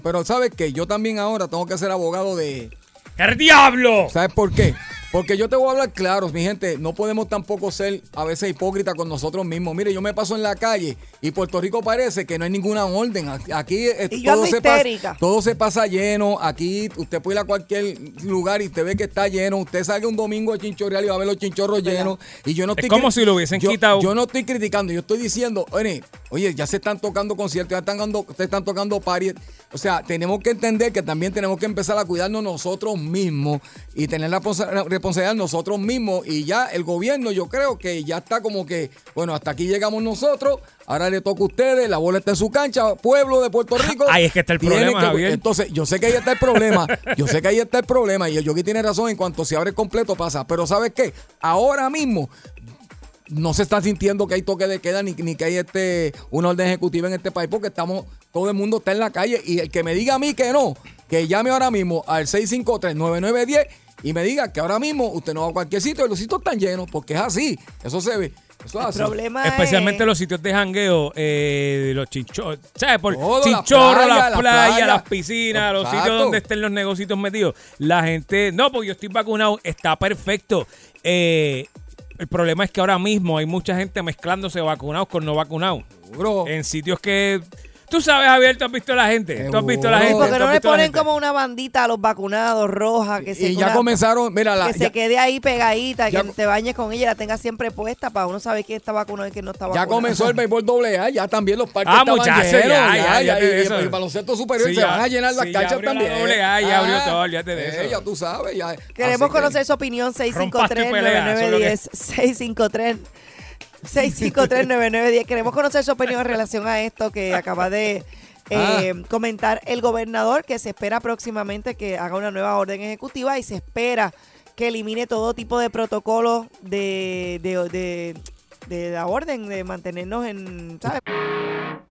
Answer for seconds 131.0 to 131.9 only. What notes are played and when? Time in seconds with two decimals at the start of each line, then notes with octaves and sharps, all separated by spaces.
131.08 F#2 D#3 G#4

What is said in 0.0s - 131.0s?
Pero sabes que yo también ahora tengo que ser abogado de... ¡El diablo! ¿Sabes por qué? Porque yo te voy a hablar claro, mi gente, no podemos tampoco ser a veces hipócritas con nosotros mismos. Mire, yo me paso en la calle y Puerto Rico parece que no hay ninguna orden. Aquí- eh, Y ando se pasa, todo se pasa lleno. Aquí usted puede ir a cualquier lugar y usted ve que está lleno. Usted salga un domingo a Chinchorreal y va a ver los chinchorros llenos. Y yo no Es estoy como cri- si lo hubiesen yo- quitado. Yo no estoy criticando, yo estoy diciendo, oye, oye, ya se están tocando conciertos, ya están dando, se están tocando parties. O sea, tenemos que entender que también tenemos que empezar a cuidarnos nosotros mismos y tener la responsa- la responsabilidad nosotros mismos. Y ya el gobierno, yo creo que ya está como que, bueno, hasta aquí llegamos nosotros, ahora le toca a ustedes, la bola está en su cancha, pueblo de Puerto Rico. Ahí es que está el problema, que- Javier. Entonces, yo sé que ahí está el problema, yo sé que ahí está el problema, y el Yogi tiene razón, en cuanto se abre completo pasa. Pero ¿sabes qué? Ahora mismo no se está sintiendo que hay toque de queda ni, ni que hay este una orden ejecutiva en este país porque estamos todo el mundo está en la calle y el que me diga a mí que no, que llame ahora mismo al 653-9910 y me diga que ahora mismo usted no va a cualquier sitio y los sitios están llenos porque es así, eso se ve, eso es El así. problema Especialmente es, los sitios de jangueo, eh, los chinchorros, ¿sabes? Por Todo, la chinchorros, playa, las la playas, playa. las piscinas, los sitios donde estén los negocios metidos. La gente, no, porque yo estoy vacunado, está perfecto. Eh, el problema es que ahora mismo hay mucha gente mezclándose vacunados con no vacunados. Seguro. En sitios que Tú sabes, Javier, tú has visto a la gente. Tú has visto a la gente. porque no le ponen como una bandita a los vacunados roja que se Y ya una- comenzaron, mira, la, que ya, se quede ahí pegadita, ya- que te bañes con ella y la tengas siempre puesta para uno saber quién está vacunado y quién no está ya vacunado. comenzó el béisbol doble A, ya también los parques Ah, muchachos, ya, ya, ya y- de y, eso. el baloncesto superior Sí, se ya- van a llenar las sí, ya canchas también. Ah, doble A, ya abrió todo, olvídate de eh, eso. Ya tú sabes, ya. Queremos conocer su opinión, Rompas tu pelea, eso es lo que- 653-9910. 653 653-9910. Queremos conocer su opinión en relación a esto que acaba de eh, Ah. comentar el gobernador, que se espera próximamente que haga una nueva orden ejecutiva y se espera que elimine todo tipo de protocolos de, de, de- de la orden de mantenernos en, ¿sabes?